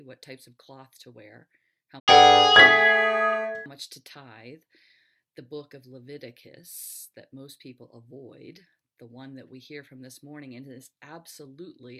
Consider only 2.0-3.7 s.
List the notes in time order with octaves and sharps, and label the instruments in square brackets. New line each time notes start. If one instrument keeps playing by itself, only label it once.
[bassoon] G2 [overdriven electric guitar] G#4 [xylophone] A4 F#5 G5
[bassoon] A3 [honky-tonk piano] G#6 B6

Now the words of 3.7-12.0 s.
much to tithe, the book of Leviticus that most people avoid, the one that we hear from this morning, and is absolutely